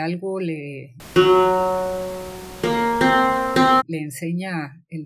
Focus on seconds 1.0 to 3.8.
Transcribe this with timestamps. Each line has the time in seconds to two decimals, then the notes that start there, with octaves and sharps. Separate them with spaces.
1.16 F#3
2.63 A#3
3.01 C4
3.56 C4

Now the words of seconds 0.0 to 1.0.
algo le,